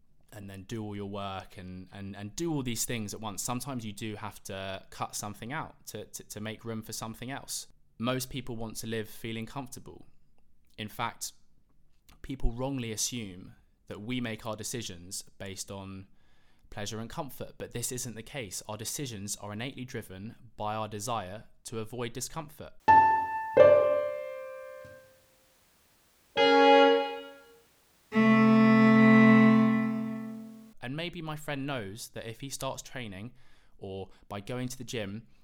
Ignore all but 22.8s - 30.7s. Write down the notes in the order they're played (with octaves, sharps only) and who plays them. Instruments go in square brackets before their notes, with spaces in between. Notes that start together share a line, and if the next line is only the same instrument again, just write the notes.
[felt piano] A5
C5 D5
[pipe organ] C#4 [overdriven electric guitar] G#4 [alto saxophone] A#4 [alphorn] C#5
[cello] C3 A3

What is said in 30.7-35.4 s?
And maybe my friend knows that if he starts training or by going to the gym,